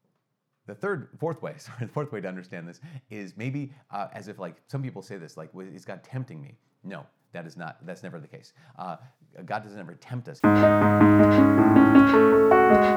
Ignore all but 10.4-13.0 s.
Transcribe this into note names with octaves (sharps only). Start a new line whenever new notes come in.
G#2
D#4
G#2
G#2
G#3
C#4
A2
C#4
C#4
A3
A3
F#4
G#3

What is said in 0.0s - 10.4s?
the third, fourth way, sorry, the fourth way to understand this is maybe uh, as if like some people say this, like, is God tempting me? No, that is not, that's never the case. Uh, God doesn't ever tempt us.